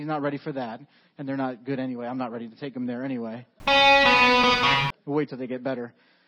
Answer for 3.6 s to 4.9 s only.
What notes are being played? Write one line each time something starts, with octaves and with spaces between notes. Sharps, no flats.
C#4
B3
B3
C#3